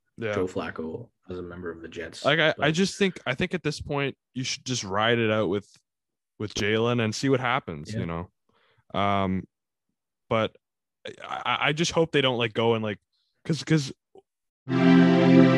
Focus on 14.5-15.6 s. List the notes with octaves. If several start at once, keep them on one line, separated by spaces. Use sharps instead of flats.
C3 F3 C4 E4 G4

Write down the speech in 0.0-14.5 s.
Yeah. Joe Flacco as a member of the Jets. Like I, but, I just think I think at this point you should just ride it out with with Jalen and see what happens, yeah. you know. Um but I, I just hope they don't like go and like because because